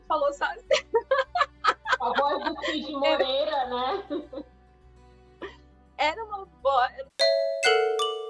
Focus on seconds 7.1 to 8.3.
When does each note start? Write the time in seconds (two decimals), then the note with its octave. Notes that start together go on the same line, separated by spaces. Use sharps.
7.20 C#5 E5
7.63 A4 A#4 F#5 F#6 C7 E7
7.99 D6 F#7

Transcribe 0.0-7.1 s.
falou só assim. A voz do Cid Moreira, né? Era uma boa,